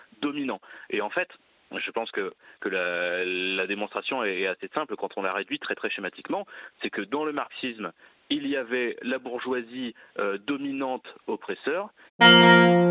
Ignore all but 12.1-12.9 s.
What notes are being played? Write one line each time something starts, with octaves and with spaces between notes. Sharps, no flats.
F3 A#3
A#3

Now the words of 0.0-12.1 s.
dominants. Et en fait, je pense que, la démonstration est assez simple quand on la réduit très très schématiquement, c'est que dans le marxisme, il y avait la bourgeoisie euh, dominante oppresseur